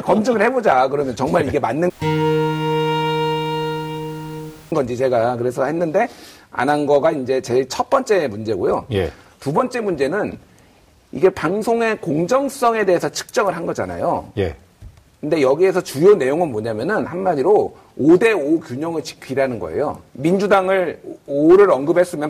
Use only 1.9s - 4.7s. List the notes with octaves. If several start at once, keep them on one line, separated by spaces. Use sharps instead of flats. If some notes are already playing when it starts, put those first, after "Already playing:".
D#3 A#4